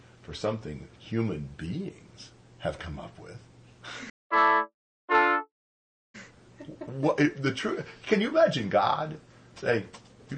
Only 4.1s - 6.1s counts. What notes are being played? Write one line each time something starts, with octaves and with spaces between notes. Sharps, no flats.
A3 E4 A4 D5
D4 F4 A4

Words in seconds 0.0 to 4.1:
for something human beings have come up with.